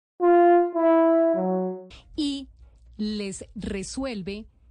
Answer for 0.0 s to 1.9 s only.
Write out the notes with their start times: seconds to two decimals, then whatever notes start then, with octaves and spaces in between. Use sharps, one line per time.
0.21 F4
0.75 E4
1.35 F#3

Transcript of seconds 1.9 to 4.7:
y les resuelve